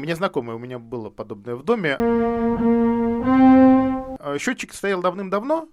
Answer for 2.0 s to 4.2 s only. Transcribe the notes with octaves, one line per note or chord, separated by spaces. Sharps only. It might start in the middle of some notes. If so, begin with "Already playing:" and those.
Already playing: A#3
A#3
C4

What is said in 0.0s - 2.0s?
Мне знакомое, у меня было подобное в доме.